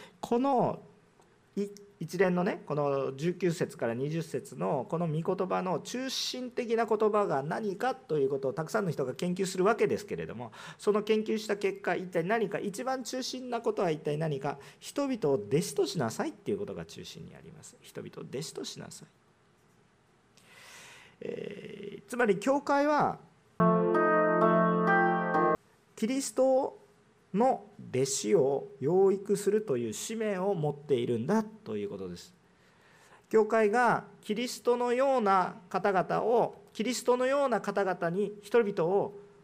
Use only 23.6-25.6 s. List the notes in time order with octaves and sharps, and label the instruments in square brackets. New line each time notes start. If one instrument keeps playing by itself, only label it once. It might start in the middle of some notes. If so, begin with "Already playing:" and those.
Already playing: [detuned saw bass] F3 [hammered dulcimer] A3
[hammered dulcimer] D#4
A3
G4
D#3